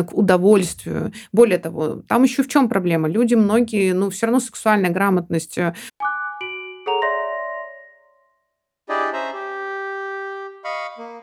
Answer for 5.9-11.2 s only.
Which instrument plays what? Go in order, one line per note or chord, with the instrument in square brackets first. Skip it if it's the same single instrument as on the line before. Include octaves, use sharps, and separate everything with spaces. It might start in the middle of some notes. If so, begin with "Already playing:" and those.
[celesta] G#5 D6 F#6
F#4 D7 F#7
G#4 A4 C#5 F#5 A#5 F7
C#5 D5 E5 C6 A#6
[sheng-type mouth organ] D4 E4 G4 G#4 D5 D#5
C#4 C5 E5 A#5
G4
D#5 F5 B5 C#6
A#3